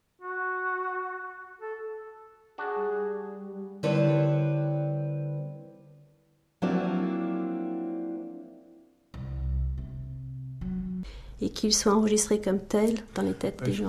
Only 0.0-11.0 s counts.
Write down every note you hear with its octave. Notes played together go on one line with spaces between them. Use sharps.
F#4
A4
D4 F#4 G#4
G3
D3 G3 C4 E4 B4 C#5
F3 F#3 A#3 C4 D4 E4
C2
C3
F#3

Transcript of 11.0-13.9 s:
et qu'il soit enregistré comme tel dans les têtes des gens.